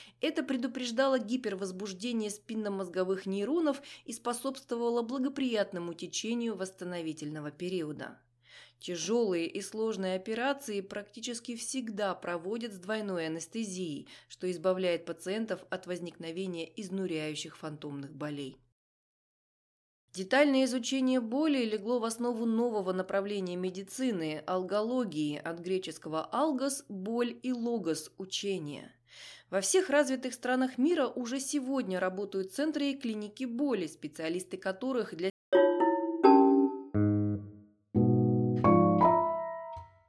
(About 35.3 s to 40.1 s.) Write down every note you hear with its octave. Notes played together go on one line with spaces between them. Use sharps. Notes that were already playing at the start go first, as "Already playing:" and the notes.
D#4 F4 C#5
E4
C#4 D4 G4 A#4 A5
G#2
G#2 B2
G#2 F3 D5 C#6
E5 A#5 B5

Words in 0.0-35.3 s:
Это предупреждало гипервозбуждение спинномозговых нейронов и способствовало благоприятному течению восстановительного периода. Тяжелые и сложные операции практически всегда проводят с двойной анестезией, что избавляет пациентов от возникновения изнуряющих фантомных болей. Детальное изучение боли легло в основу нового направления медицины– алгологии, от греческого «алгос»– боль и «логос»– учение. Во всех развитых странах мира уже сегодня работают центры и клиники боли, специалисты которых для